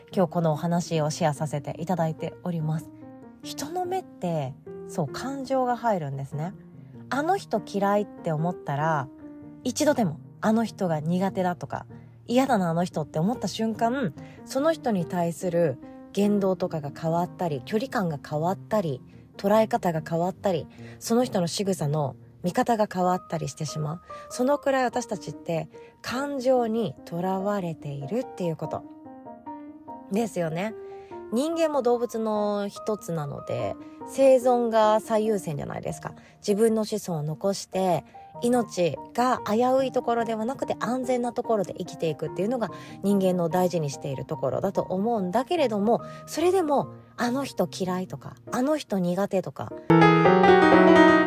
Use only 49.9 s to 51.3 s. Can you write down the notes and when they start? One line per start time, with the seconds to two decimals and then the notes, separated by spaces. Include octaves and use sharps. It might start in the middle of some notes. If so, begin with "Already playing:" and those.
Already playing: E3 A4 A#4
50.01 G#4
50.25 F#3 G4
50.43 G4
50.48 F#4
50.62 D#4
50.72 F#3 E4
50.87 E4
50.96 D#4
51.08 D#4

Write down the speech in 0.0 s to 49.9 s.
今日このお話をシェアさせていただいております。人の目って、そう、感情が入るんですね。あの人嫌いって思ったら、一度でもあの人が苦手だとか、嫌だなあの人って思った瞬間、その人に対する言動とかが変わったり、距離感が変わったり、捉え方が変わったり、その人の仕草の見方が変わったりしてしまう。そのくらい私たちって感情にとらわれているっていうこと。ですよね。人間も動物の一つなので、生存が最優先じゃないですか。自分の子孫を残して、命が危ういところではなくて安全なところで生きていくっていうのが人間の大事にしているところだと思うんだけれども、それでもあの人嫌いとか、あの人苦手とか、